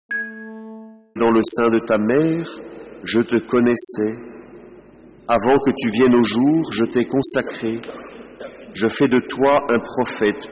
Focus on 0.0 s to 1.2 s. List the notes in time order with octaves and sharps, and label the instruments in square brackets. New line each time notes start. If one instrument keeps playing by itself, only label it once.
[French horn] A3 [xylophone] G#6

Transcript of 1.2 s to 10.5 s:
dans le sein de ta mère, je te connaissais. Avant que tu viennes au jour, je t'ai consacré. Je fais de toi un prophète